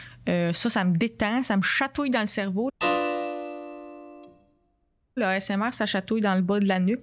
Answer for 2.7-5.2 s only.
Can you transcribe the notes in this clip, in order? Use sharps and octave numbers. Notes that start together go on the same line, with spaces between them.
D4 F4 B4 D#5 A5